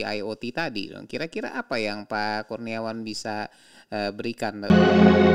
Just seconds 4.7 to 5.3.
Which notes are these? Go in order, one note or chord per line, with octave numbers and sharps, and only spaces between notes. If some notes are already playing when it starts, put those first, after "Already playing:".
Already playing: F2 F3 G#3 F#4 F#5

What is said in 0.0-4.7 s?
IoT tadi dong. Kira-kira apa yang Pak Kurniawan bisa uh, berikan